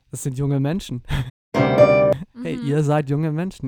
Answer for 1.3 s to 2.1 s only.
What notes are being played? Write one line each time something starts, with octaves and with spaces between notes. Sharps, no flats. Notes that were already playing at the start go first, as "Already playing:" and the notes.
D2 C3 D#3 G3 C5
D5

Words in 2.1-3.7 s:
Hey, Mhm. ihr seid junge Menschen.